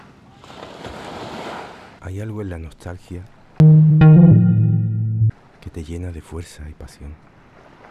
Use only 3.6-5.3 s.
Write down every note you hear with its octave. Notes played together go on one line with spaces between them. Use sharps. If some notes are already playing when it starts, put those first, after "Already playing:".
Already playing: D#3
D#3
F3
A2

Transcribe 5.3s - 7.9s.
que te llena de fuerza y pasión.